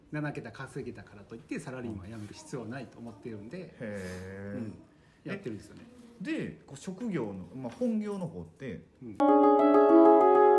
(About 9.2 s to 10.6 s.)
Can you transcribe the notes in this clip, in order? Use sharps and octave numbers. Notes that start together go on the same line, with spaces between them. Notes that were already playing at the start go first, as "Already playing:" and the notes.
Already playing: C#4 D4
G#4
G#4
D4 E5
G#4
C#4 E4
G#4
F#4 G#4
G#4